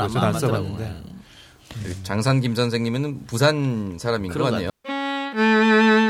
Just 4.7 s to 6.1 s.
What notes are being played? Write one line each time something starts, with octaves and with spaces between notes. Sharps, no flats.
C#4
A3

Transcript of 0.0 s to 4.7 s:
안 저는 안 맞더라고. 써봤는데. 장산 김 선생님은 부산 사람인 것 그런 것 같네요.